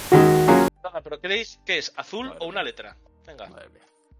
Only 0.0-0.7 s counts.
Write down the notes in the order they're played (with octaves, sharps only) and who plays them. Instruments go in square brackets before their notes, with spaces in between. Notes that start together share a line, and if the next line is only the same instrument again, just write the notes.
[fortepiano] D#2 D#3 G#3 [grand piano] F#4
[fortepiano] F#3 A#3 C#4 F4 G#4